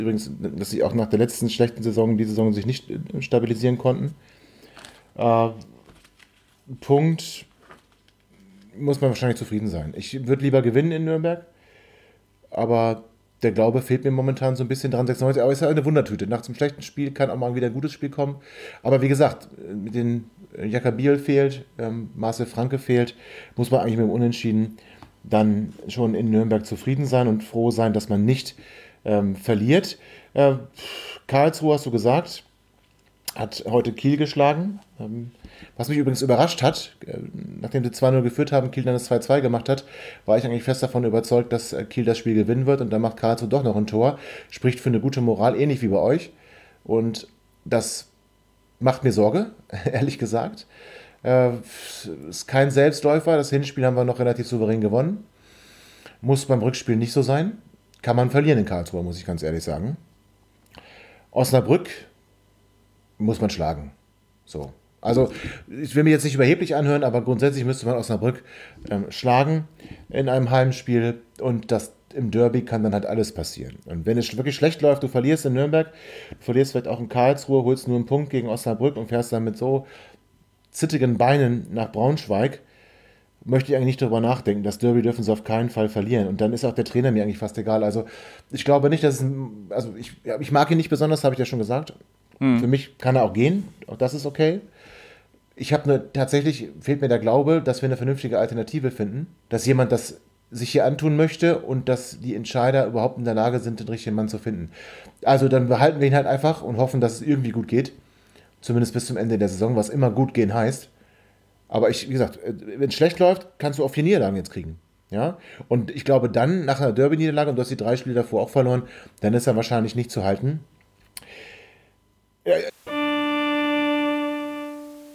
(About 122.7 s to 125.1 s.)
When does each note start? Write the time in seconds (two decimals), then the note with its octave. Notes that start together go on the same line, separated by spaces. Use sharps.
122.90 D4 D5